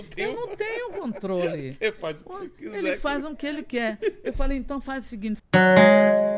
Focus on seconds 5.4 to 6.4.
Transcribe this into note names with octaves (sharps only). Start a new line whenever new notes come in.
F#3
G#3